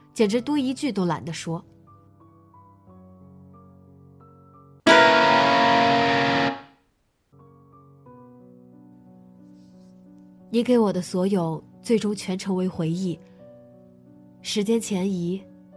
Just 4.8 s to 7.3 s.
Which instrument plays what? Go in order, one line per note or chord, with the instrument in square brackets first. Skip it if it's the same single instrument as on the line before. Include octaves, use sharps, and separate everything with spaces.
[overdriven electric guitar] A#3 C#4 [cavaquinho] E4 A#4 B4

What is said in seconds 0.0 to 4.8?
简直多一句都懒得说。